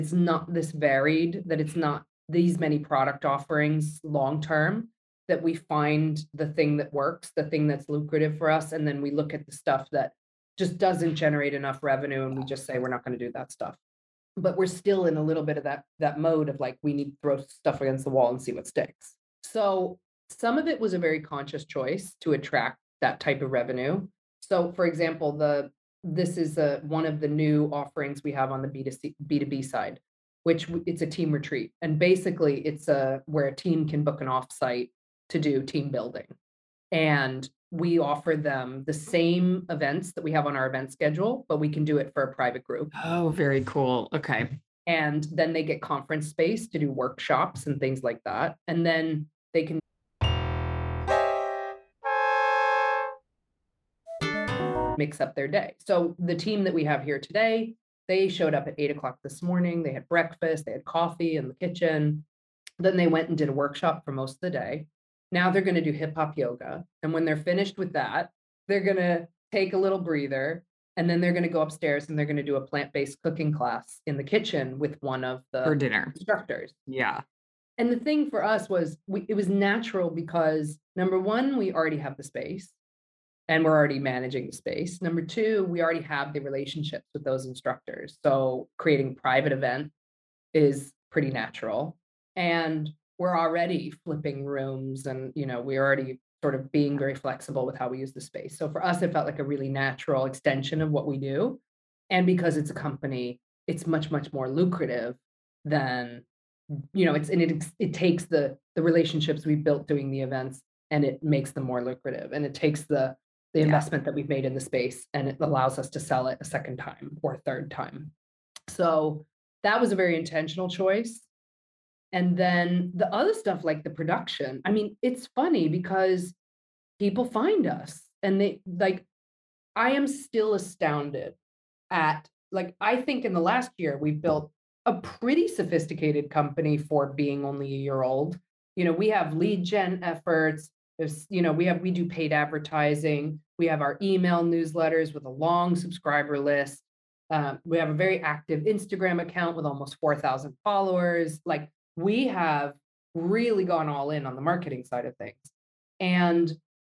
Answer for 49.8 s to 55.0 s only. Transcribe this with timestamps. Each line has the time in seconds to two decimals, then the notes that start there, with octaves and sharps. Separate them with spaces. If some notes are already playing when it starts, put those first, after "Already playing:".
50.21 E1 F7
51.08 G4 C5 C#5 D#5 E5 G#5
52.05 A4 C5 C#5 G#5
54.07 E5
54.21 D#3 E3 D4 G4 A4
54.33 G#3 D#5
54.48 A2 C3 F#3 B3 C4 B4
54.59 D#3 A#3 C#4 F#4
54.75 G#1 A#2 D#4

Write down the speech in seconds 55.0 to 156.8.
mix up their day. So the team that we have here today, they showed up at eight o'clock this morning. They had breakfast, they had coffee in the kitchen. Then they went and did a workshop for most of the day. Now they're going to do hip hop yoga. And when they're finished with that, they're going to take a little breather and then they're going to go upstairs and they're going to do a plant based cooking class in the kitchen with one of the For dinner. instructors. Yeah. and the thing for us was we, it was natural because number one, we already have the space and we're already managing the space. Number two, we already have the relationships with those instructors. So creating private event is pretty natural. And we're already flipping rooms and you know, we're already sort of being very flexible with how we use the space. So for us, it felt like a really natural extension of what we do. And because it's a company, it's much, much more lucrative than you know it's and it it takes the the relationships we've built doing the events and it makes them more lucrative and it takes the the yeah. investment that we've made in the space and it allows us to sell it a second time or third time so that was a very intentional choice and then the other stuff like the production i mean it's funny because people find us and they like i am still astounded at like i think in the last year we've built a pretty sophisticated company for being only a year old. You know, we have lead gen efforts. There's, you know, we have we do paid advertising. We have our email newsletters with a long subscriber list. Um, we have a very active Instagram account with almost 4,000 followers. Like we have really gone all in on the marketing side of things. And